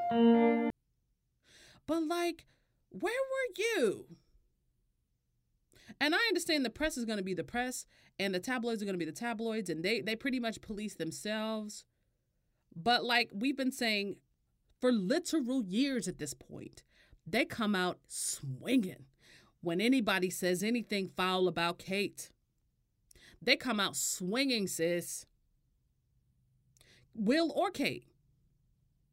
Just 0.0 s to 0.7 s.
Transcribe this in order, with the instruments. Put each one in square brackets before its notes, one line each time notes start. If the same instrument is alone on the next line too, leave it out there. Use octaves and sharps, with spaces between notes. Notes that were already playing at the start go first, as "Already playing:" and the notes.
Already playing: [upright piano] F5
[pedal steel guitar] A#3
D4